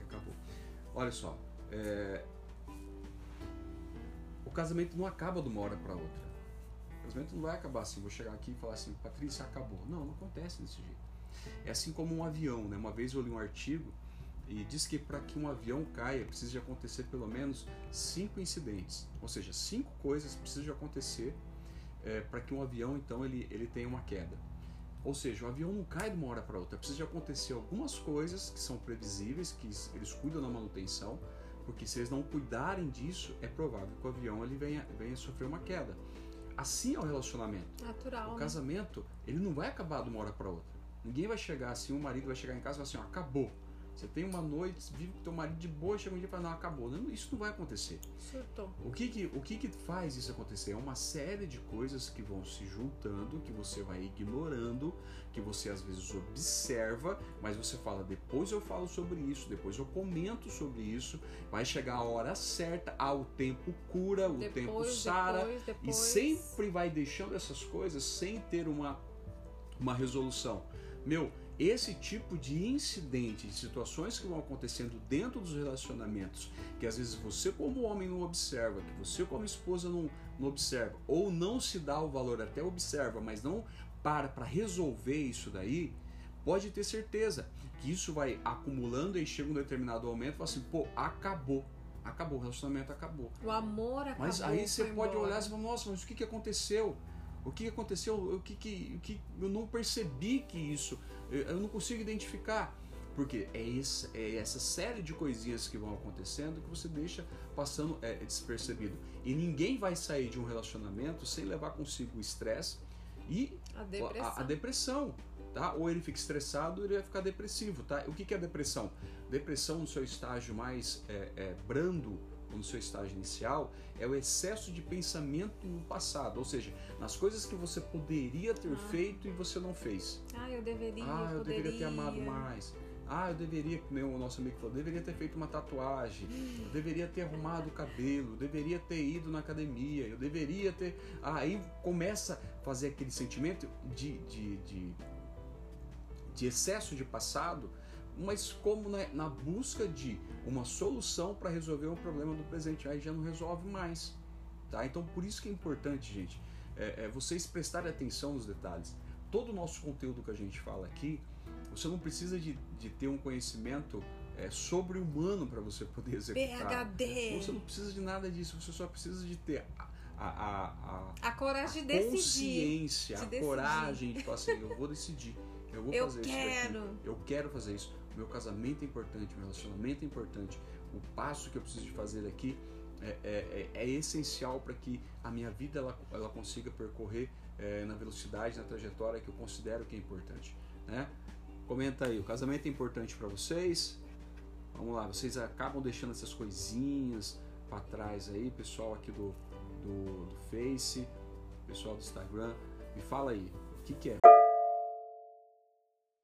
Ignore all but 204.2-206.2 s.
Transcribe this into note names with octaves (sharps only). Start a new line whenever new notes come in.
A4 D5 E5 F5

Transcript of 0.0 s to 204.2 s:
que acabou. Olha só, é, o casamento não acaba de uma hora para outra. O casamento não vai acabar assim, vou chegar aqui e falar assim, Patrícia, acabou. Não, não acontece desse jeito. É assim como um avião, né? Uma vez eu li um artigo e diz que para que um avião caia precisa de acontecer pelo menos cinco incidentes, ou seja, cinco coisas precisam de acontecer é, para que um avião então ele, ele tenha uma queda. Ou seja, o avião não cai de uma hora para outra, precisa de acontecer algumas coisas que são previsíveis, que eles cuidam da manutenção, porque se eles não cuidarem disso, é provável que o avião ele venha, venha sofrer uma queda. Assim é o relacionamento. Natural. O né? casamento, ele não vai acabar de uma hora para outra. Ninguém vai chegar assim, o marido vai chegar em casa e falar assim, ó, acabou você tem uma noite, vive com teu marido de boa, chega um dia e fala, não, acabou. Não, isso não vai acontecer. Surtou. O que que, o que que faz isso acontecer? É uma série de coisas que vão se juntando, que você vai ignorando, que você às vezes observa, mas você fala, depois eu falo sobre isso, depois eu comento sobre isso, vai chegar a hora certa, ah, o tempo cura, o depois, tempo sara, depois, depois. e sempre vai deixando essas coisas sem ter uma, uma resolução. Meu, esse tipo de incidente, de situações que vão acontecendo dentro dos relacionamentos, que às vezes você como homem não observa, que você como esposa não, não observa, ou não se dá o valor, até observa, mas não para para resolver isso daí, pode ter certeza que isso vai acumulando e chega um determinado momento e fala assim, pô, acabou. Acabou, o relacionamento acabou. O amor acabou. Mas aí você pode embora. olhar e falar, nossa, mas o que, que aconteceu? O que aconteceu? O que, que, o que eu não percebi que isso, eu não consigo identificar. Porque é essa, é essa série de coisinhas que vão acontecendo que você deixa passando é, despercebido. E ninguém vai sair de um relacionamento sem levar consigo o estresse e a depressão. A, a, depressão tá? Ou ele fica estressado, ou ele vai ficar depressivo, tá? O que, que é depressão? Depressão no seu estágio mais é, é, brando no seu estágio inicial, é o excesso de pensamento no passado, ou seja, nas coisas que você poderia ter ah. feito e você não fez. Ah, eu deveria. Ah, eu poderia. deveria ter amado mais. Ah, eu deveria, como o nosso amigo falou, deveria ter feito uma tatuagem, eu deveria ter arrumado o cabelo, eu deveria ter ido na academia, eu deveria ter. Ah, aí começa a fazer aquele sentimento de, de, de, de excesso de passado, mas como na, na busca de uma solução para resolver um problema do presente, aí já não resolve mais. Tá? Então por isso que é importante, gente, é, é vocês prestarem atenção nos detalhes. Todo o nosso conteúdo que a gente fala aqui você não precisa de, de ter um conhecimento é, sobre-humano para você poder executar. PHD! Você não precisa de nada disso, você só precisa de ter a, a, a, a, a coragem de decidir. Consciência, de a decidir. coragem de falar assim, eu vou decidir. Eu vou eu fazer quero. isso. Daqui. Eu quero fazer isso. Meu casamento é importante, meu relacionamento é importante. O passo que eu preciso de fazer aqui é, é, é, é essencial para que a minha vida ela, ela consiga percorrer é, na velocidade, na trajetória que eu considero que é importante. Né? Comenta aí, o casamento é importante para vocês? Vamos lá, vocês acabam deixando essas coisinhas para trás aí, pessoal aqui do, do, do, Face, pessoal do Instagram. Me fala aí, o que, que é?